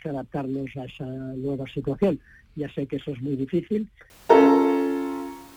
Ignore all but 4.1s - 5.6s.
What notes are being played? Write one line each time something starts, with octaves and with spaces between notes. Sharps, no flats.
C#4 F4 A4 A#5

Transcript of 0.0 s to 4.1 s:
que adaptarnos a esa nueva situación. Ya sé que eso es muy difícil,